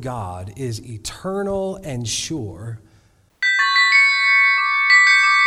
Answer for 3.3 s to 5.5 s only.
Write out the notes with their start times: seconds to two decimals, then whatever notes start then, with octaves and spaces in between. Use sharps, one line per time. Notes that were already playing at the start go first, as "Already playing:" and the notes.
3.43 G6 B6
3.59 C#6 A6
3.75 G6 B6
3.91 G6 C#7
4.09 G6
4.24 G6
4.41 G6
4.58 D6
4.73 G6
4.90 D6 B6
5.07 G6 C#7
5.23 D6